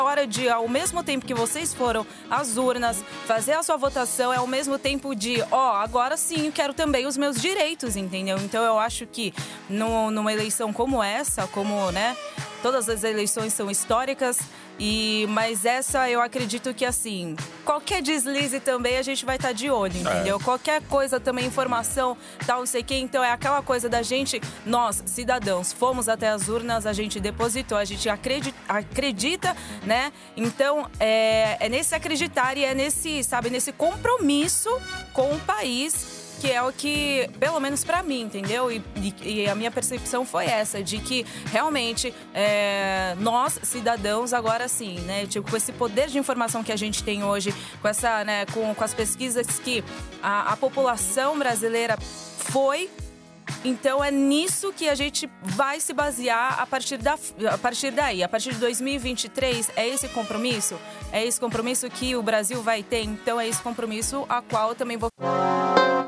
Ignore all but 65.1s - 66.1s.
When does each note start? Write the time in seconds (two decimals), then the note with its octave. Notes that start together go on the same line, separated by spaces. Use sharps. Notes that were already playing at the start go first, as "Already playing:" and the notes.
65.20 C#3 F#3 C4
65.77 C5